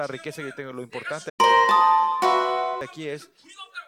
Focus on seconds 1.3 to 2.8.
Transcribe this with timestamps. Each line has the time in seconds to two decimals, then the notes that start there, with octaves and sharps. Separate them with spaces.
1.40 A#4 C5 C6
1.69 A5 D#6
2.22 F#4 B4 E5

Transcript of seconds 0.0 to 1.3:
la riqueza que tengo. Lo importante